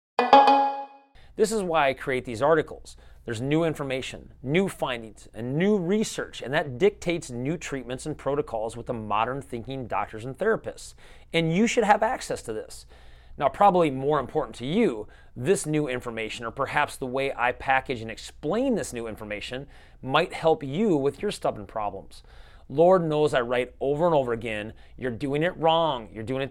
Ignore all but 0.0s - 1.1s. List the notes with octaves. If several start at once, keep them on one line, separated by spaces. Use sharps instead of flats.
B3
C#4
C#4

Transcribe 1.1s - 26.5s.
This is why I create these articles. There's new information, new findings, and new research, and that dictates new treatments and protocols with the modern thinking doctors and therapists. And you should have access to this. Now, probably more important to you, this new information, or perhaps the way I package and explain this new information, might help you with your stubborn problems. Lord knows I write over and over again, you're doing it wrong, you're doing it